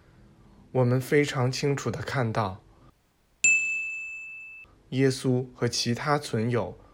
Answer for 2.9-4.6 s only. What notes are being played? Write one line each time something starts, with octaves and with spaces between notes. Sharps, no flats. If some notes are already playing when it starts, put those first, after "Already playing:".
E7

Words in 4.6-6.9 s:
耶稣和其他存有